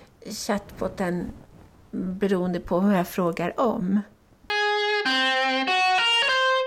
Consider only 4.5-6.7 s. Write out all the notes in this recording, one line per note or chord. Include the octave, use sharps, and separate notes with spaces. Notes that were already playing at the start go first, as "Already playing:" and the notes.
Already playing: G#4
C4
F#4
A#4
C#5
C5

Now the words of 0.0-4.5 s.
chattbotten beroende på vad jag frågar om.